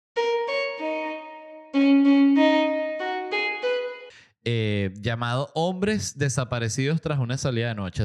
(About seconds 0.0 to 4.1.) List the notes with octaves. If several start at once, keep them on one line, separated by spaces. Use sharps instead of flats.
A#4
C#5
D#4
C#4
C#4
D#4
F#4
G#4
B4